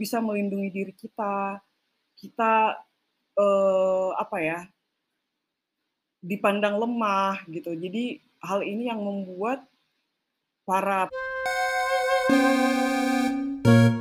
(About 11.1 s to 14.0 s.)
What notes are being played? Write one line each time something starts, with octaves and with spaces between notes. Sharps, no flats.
C5
F#5
B3 C#4 G5
A#2 A#3 A#4 C#5